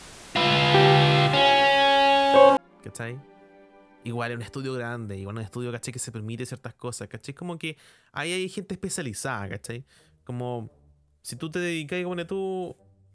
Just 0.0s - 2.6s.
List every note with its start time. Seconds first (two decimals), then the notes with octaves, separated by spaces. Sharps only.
0.36 F4 B4
0.74 G4
1.34 C#4
2.34 C5 C#5